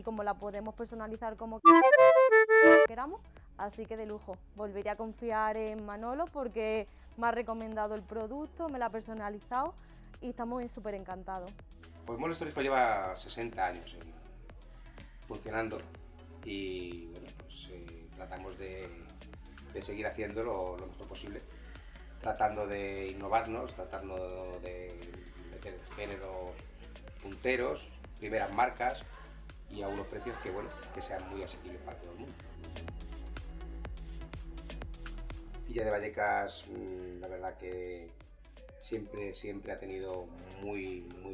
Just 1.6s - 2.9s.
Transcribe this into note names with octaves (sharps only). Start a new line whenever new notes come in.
E4 D6
C6
C5 G5
D5
C5 E5
C5
A4
A4
E4 D5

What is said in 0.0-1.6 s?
como la podemos personalizar como